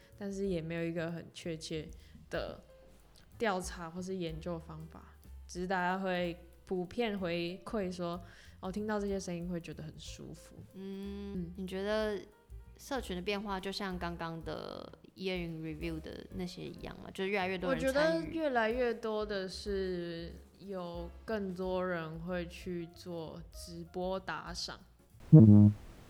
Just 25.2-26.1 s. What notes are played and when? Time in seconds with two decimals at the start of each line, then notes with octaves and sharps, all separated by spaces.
25.32 D#3
25.39 A2
25.47 G#2